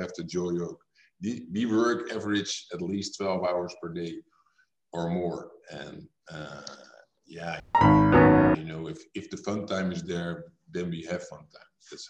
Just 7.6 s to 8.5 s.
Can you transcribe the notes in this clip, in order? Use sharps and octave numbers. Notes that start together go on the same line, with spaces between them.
A#5
G#1 B5
F#2 D#3 F#3 B3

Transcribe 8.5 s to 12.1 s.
you know, if if the fun time is there, then we have fun time. That's